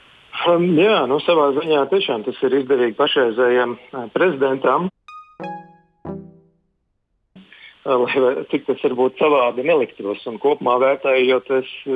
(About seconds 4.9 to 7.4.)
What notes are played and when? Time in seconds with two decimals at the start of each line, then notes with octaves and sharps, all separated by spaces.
5.08 D#6
5.40 E3 F#3 G#5
6.05 F2 E3 G3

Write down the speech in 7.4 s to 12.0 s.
Uh, lai cik tas varbūt savādi neliktos. Un kopumā vērtējot, es